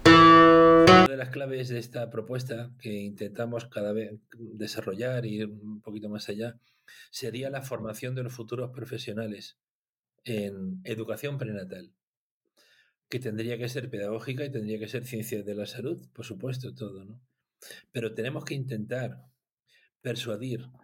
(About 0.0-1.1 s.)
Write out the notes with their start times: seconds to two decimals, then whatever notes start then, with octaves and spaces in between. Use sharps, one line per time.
0.06 E3
0.87 F#3